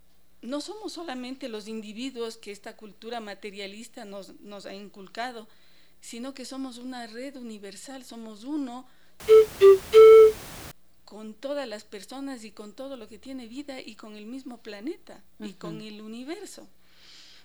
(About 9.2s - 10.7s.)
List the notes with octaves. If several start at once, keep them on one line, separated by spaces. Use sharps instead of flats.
A4
G4
A4